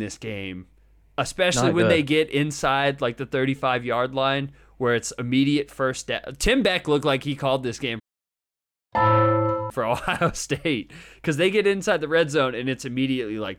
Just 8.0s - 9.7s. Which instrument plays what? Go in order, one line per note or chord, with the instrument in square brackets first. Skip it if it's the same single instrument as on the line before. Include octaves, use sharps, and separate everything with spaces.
[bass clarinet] A2 [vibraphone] C5 B5 E6 [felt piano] A5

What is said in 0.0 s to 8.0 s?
this game, especially not when good. they get inside like the 35 yard line where it's immediate first down. Tim Beck looked like he called this game